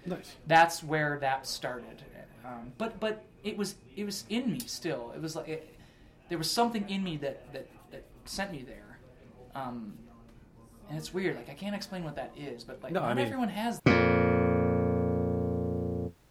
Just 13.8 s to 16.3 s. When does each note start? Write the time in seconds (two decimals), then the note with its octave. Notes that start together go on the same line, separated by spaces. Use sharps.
13.86 F2 A#2